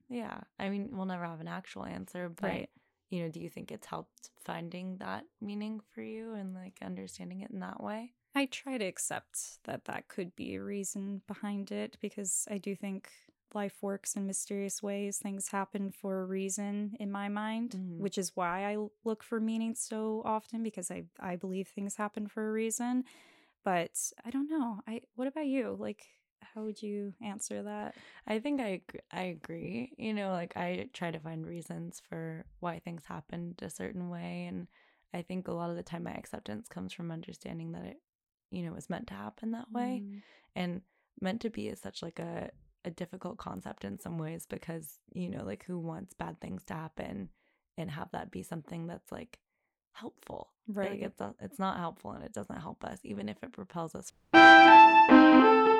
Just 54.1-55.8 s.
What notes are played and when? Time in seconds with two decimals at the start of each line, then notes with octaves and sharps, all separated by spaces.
54.34 E4 G5
54.71 A5
55.09 C4 D#4
55.43 A4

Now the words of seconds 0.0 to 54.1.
Yeah. I mean, we'll never have an actual answer, but Right. you know, do you think it's helped finding that meaning for you and like understanding it in that way? I try to accept that that could be a reason behind it because I do think life works in mysterious ways. Things happen for a reason in my mind, Mhm. which is why I look for meaning so often because I I believe things happen for a reason. But I don't know. I what about you? Like how would you answer that? I think I I agree. You know, like I try to find reasons for why things happened a certain way, and I think a lot of the time my acceptance comes from understanding that it, you know, was meant to happen that way, Mm. and meant to be is such like a a difficult concept in some ways because you know, like who wants bad things to happen and have that be something that's like helpful Right. like it's it's not helpful and it doesn't help us even if it propels us